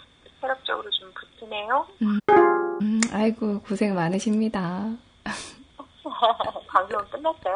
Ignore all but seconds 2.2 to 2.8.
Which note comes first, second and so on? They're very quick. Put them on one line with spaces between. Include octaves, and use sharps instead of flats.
G#4 G4 F4